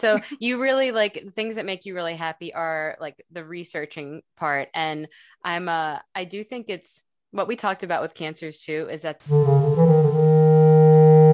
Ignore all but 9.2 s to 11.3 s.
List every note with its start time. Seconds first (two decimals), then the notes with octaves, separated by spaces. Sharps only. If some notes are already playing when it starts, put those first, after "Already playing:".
9.29 D3
9.45 C#3
9.61 D3
9.76 E3
9.86 D#3
10.03 D3
10.11 D#3